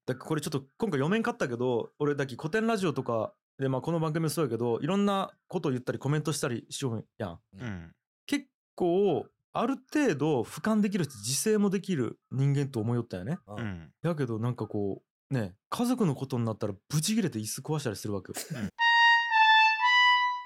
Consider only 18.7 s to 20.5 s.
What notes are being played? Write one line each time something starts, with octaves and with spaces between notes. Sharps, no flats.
A#5
A5
B5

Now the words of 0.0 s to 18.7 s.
だからこれちょっと今回読めんかったけど俺だけ古典ラジオとかでまあこの番組もそうやけどいろんなことを言ったりコメントしたりしようやんうん。結構ある程度俯瞰できるし自制もできる人間と思いよったよねううんん。やけどなんかこうね家族のことになったらブチ切れて椅子壊したりするわけよ